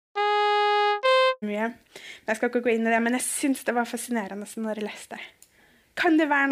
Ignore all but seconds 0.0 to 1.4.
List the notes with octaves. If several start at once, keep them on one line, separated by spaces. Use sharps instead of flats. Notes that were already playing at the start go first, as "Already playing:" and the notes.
G#4
C5